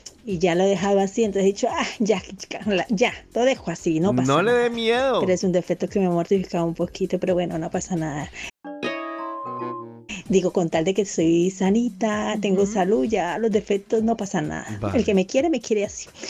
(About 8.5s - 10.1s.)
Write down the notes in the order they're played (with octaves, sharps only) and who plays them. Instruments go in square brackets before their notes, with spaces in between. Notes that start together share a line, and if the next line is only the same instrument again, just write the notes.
[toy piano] D4 B4 D5
[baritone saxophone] E4 [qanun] C#5 D#5 G#5
[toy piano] A#5 [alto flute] C6
[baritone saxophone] B2 [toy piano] A#4 G5
[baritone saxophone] B2 [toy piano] D#4 F4 A5
[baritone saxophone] A#2